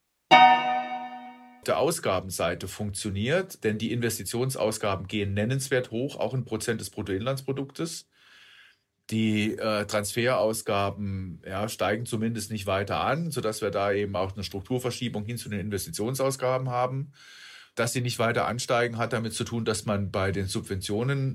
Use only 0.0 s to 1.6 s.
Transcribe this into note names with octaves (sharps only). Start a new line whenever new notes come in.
B3 D#5 F#5 A#5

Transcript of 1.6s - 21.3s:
der Ausgabenseite funktioniert, denn die Investitionsausgaben gehen nennenswert hoch, auch in Prozent des Bruttoinlandsproduktes. Die äh, Transferausgaben ja, steigen zumindest nicht weiter an, sodass wir da eben auch eine Strukturverschiebung hin zu den Investitionsausgaben haben. Dass sie nicht weiter ansteigen, hat damit zu tun, dass man bei den Subventionen